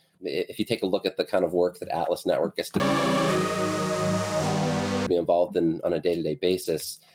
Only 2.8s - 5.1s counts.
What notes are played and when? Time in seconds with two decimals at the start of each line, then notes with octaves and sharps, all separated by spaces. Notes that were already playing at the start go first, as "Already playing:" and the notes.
Already playing: C#3 E3 G3 C4 C#5 D5
3.28 G#2 D#3 F#3 D#5
4.39 G2 D#3 G3 B3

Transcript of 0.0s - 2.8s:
if you take a look at the kind of work that Atlas Network gets to